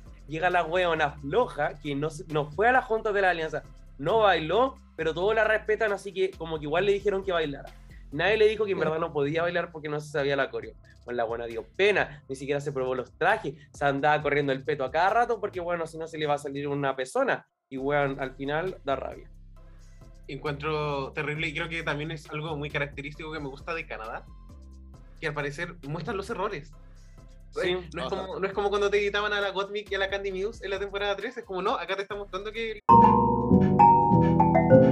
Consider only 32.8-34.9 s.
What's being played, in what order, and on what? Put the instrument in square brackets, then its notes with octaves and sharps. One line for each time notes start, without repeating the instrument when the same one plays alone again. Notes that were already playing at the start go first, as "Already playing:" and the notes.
[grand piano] C#2 B2 F#3 A#3 [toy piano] A#5 C6
[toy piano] A5 B5
[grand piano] G1 G2 D3 F#3 B3
[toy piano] G#5 A#5
[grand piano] E2 B2 G3
[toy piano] G5 A5
E5 F#5
[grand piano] C3 E3 A3 C#4 [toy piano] C5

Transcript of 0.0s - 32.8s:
llega la weona floja que no, no fue a las juntas de la alianza, no bailó, pero todos la respetan, así que como que igual le dijeron que bailara. Nadie le dijo que en verdad no podía bailar porque no se sabía la coreo. Bueno, la buena dio pena, ni siquiera se probó los trajes, se andaba corriendo el peto a cada rato porque bueno, si no se le va a salir una persona. Y weón, al final da rabia. Encuentro terrible y creo que también es algo muy característico que me gusta de Canadá, que al parecer muestran los errores. Sí. No, es como, no es como cuando te editaban a la Gottmik y a la Candy Muse en la temporada 3, es como no, acá te están mostrando que lo